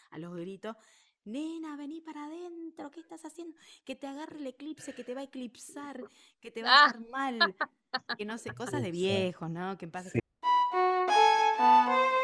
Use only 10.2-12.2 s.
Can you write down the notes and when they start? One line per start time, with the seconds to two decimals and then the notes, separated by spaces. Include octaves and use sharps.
10.44 B5
10.73 F#4
11.09 A4 G#5
11.55 B3 A5
11.89 C5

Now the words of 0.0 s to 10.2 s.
a los gritos. Nena, vení para adentro, ¿qué estás haciendo? Que te agarre el eclipse, que te va a eclipsar, que te va a hacer mal. Que no sé, cosas de viejo, ¿no? Que en paz sí.